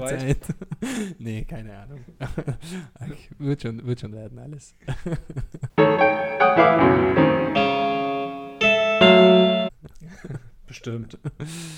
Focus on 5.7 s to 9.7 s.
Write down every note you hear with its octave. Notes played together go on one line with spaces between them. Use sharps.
D#3 A4 C#5
C#5 G5
C#5 F#5 G5 D#6
E3 E4 B4 F5 D6
C#2 F#2 B2
D#3 C4 C#4
C#3 C#4
A4 E5
F#3 A3 F5